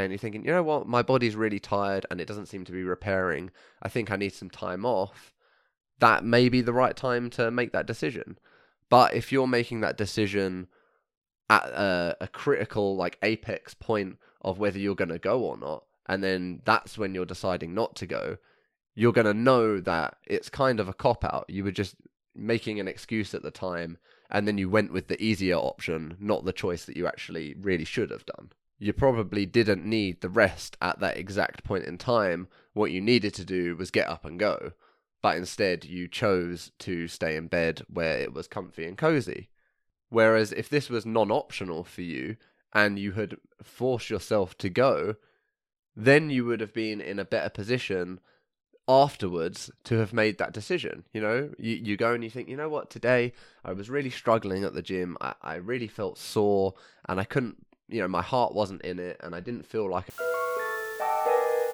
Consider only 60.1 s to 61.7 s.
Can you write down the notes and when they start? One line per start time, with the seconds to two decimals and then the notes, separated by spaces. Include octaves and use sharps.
60.18 B4 E5 F6
60.34 C#6
60.57 A4 A6
61.00 D#5 F#5 G5 A5 D6 E6
61.25 A#4 B4 D5 D#5 G#5